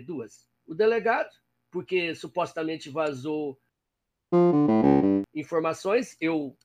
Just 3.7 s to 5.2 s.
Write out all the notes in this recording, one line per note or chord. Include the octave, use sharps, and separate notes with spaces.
F3
D3
A2
C#2
G2